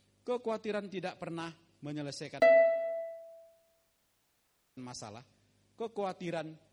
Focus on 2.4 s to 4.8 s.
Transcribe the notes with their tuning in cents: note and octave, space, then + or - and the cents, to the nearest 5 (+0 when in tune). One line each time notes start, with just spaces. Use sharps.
E5 +10